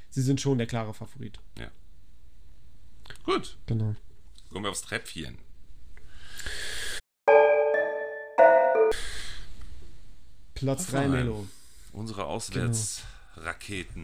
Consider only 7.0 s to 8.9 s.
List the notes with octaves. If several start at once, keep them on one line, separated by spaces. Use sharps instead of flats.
A4 D5 G#5 A5
D#5
C5 E5 F5 A#5
A4